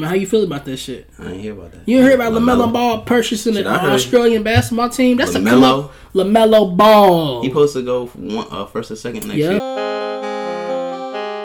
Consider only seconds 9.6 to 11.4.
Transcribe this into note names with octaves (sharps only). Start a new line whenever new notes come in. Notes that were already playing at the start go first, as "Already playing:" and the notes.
Already playing: C4
G#3
C4
G#3
F3
C4
G4
G#3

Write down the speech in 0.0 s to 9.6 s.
How you feel about that shit? I ain't hear about that. You didn't hear about Lamelo, Ball purchasing Shit, an Australian basketball team? That's a come LaMelo? up. Lamelo Ball. He supposed to go one, uh, first or second next yeah, year.